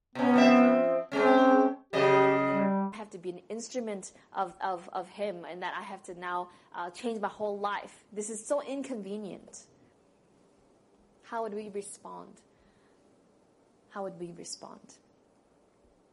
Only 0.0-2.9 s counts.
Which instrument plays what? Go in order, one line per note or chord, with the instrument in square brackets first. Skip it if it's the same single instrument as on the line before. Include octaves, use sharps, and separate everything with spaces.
[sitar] B2 C#4 [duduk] B3
[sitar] F3 C4 E5
[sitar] G#3 C#4 [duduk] C4
[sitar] C#3 F#3 D#5 [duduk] G4
[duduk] G3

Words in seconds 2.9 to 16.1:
have to be an instrument of, of, of Him and that I have to now uh, change my whole life. This is so inconvenient. How would we respond? How would we respond?